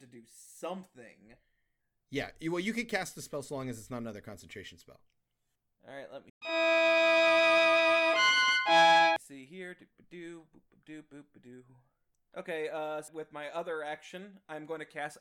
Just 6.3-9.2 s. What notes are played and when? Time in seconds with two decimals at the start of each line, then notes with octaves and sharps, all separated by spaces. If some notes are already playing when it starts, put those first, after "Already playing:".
6.49 E4 D#6
8.16 C6 F#6
8.68 E4 G#5